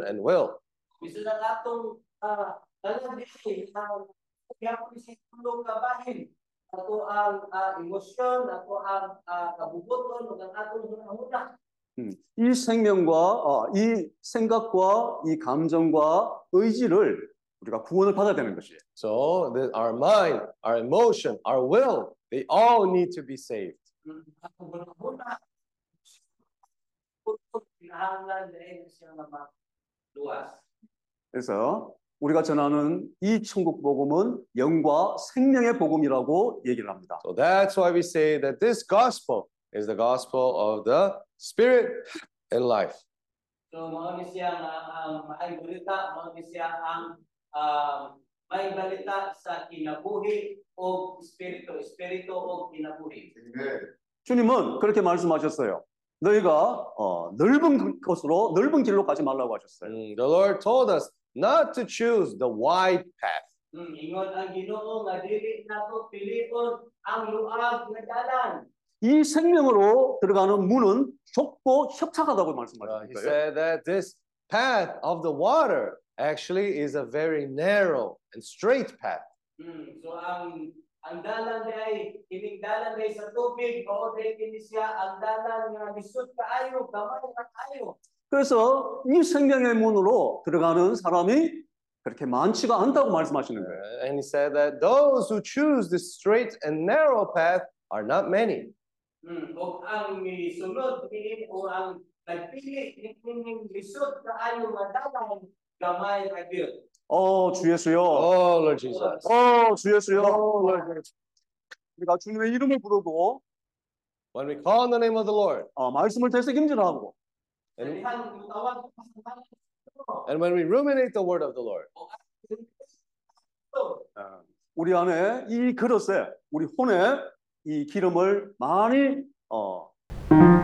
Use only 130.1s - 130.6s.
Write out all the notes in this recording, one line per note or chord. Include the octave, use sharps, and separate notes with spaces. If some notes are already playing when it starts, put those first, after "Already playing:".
D#3
F3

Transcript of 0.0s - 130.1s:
and will. Bisan na atong uh, dili ang yapon si tulong kabahin. Ato ang uh, emosyon, ato ang uh, kabubuton, ang atong hunahuna. 음, 이 생명과 어, 이 생각과 이 감정과 의지를 우리가 구원을 받아야 되는 것이에요. So the, our mind, our emotion, our will, they all need to be saved. 그래서 우리가 전하는 이 천국 복음은 영과 생명의 복음이라고 얘기를 합니다. So that's why we say that this gospel is the gospel of the spirit and life. So nga ang maay balita, siya ang um, may balita sa kinabuhi o espiritu, espiritu o kinabuhi. 주님은 그렇게 말씀하셨어요. 너희가 어, 넓은 것으로 넓은 길로 가지 말라고 하셨어요. Mm, The Lord told us not to choose the wide path. Hmm, ingon ang Ginoo nga dili nato pilion ang luag nga dalan. 이 생명으로 들어가는 문은 좁고 협착하다고 Uh, 말씀하셨어요. he said that this path of the water actually is a very narrow and straight path. Hmm, so ang ang dalan day kining dalan day sa tubig mao day kini siya ang dalan nga lisod kaayo gamay nga kaayo. 그래서 이 생명의 문으로 들어가는 사람이 그렇게 많지가 않다고 말씀하시는 거예요. Uh, and he said that those who choose this straight and narrow path are not many. Hmm, o ang misunod pili o ang nagpili kining lisod kaayo nga dalan gamay ra gyud. 어, 주 예수요. Oh, Lord Jesus. 어, 주 예수요. 우리가 주님의 이름을 부르고 When we call on the name of the Lord, 어, 말씀을 되새김질하고 and, and when we ruminate the word of the Lord, 어, 우리 안에 이 그릇에 우리 혼에 이 기름을 많이 어,